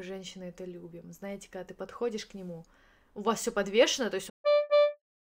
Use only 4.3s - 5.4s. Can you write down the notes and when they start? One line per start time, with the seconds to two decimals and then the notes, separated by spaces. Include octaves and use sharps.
4.45 D5
4.72 D5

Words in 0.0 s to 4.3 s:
женщины это любим. Знаете, когда ты подходишь к нему, у вас все подвешено, то есть